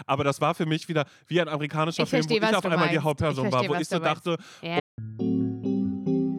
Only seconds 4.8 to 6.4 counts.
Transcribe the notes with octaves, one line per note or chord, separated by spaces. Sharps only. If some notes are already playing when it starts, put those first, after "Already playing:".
A2
F#3 A3 C4 F#4
A2
G3 C4 G4
G2
E3 G3 C4 G4